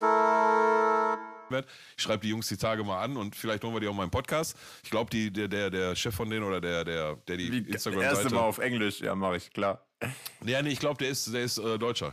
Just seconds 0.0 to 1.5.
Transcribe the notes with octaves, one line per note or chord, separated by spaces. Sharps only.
A3 E4 A4 A#4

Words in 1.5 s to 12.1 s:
werde. Ich schreibe die Jungs die Tage mal an und vielleicht holen wir die auch mal im Podcast. Ich glaube, der, der, der Chef von denen oder der, der, der die Instagram-Seite... Erste Mal auf Englisch, ja, mache ich, klar. Ja, nee, ich glaube, der ist, der ist äh, Deutscher.